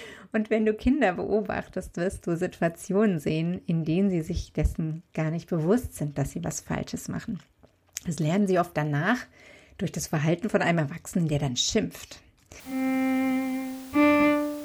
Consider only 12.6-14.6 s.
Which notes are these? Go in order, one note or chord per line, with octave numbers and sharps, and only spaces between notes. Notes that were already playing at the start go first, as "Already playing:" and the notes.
C4
D4